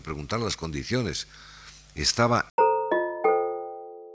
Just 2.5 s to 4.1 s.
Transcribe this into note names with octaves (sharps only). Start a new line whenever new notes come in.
A4 C5 A#5
F4 D#5
A4 C5 G5